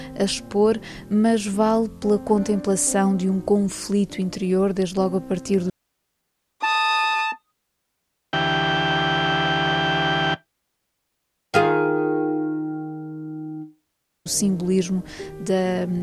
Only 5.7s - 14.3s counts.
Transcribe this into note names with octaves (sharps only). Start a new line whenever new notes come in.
A5 D#6
D2 E3 G4 G5
D#3 F4 G#4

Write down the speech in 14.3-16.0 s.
simbolismo da